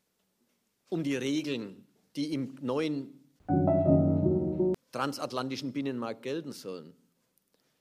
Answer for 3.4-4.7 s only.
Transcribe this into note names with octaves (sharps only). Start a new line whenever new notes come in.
G1 F#2 D#3 F#3 F#5
E5
F#1 F#2 D#3 F#3 D#5
D#2 D#3 F#3
F#3